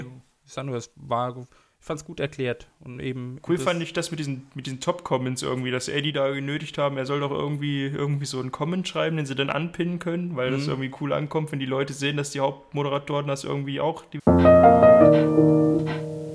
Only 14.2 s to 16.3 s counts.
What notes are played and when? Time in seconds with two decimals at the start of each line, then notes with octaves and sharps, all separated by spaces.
14.27 F2
14.45 D#5
14.63 A#3 F5
14.83 D#5
15.01 D#3 D5
15.37 D#3
15.74 D#3